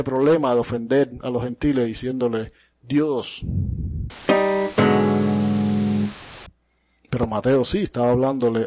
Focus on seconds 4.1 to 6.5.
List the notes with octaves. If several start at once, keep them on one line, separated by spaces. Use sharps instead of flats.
G3 D#4
G#2 B2 D3 F#3 G#3